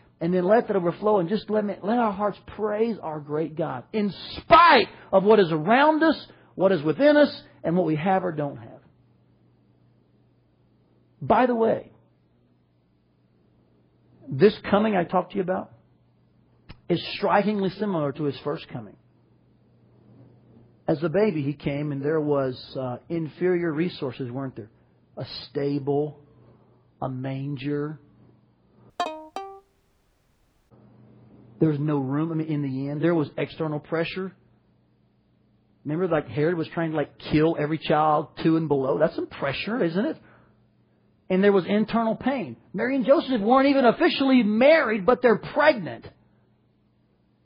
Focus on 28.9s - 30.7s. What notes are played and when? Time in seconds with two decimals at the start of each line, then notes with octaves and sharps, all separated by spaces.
29.00 F4
29.06 D#4
29.36 G4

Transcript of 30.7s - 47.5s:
There was no room. I mean, in the end, there was external pressure. Remember, like Herod was trying to like kill every child two and below. That's some pressure, isn't it? And there was internal pain. Mary and Joseph weren't even officially married, but they're pregnant.